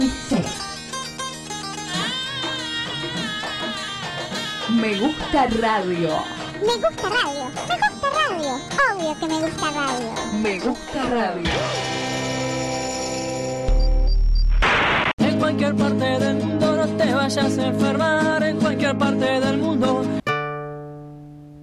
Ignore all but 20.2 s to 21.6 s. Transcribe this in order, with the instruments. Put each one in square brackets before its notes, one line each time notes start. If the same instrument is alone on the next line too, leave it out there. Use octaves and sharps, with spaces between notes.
[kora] D3 D5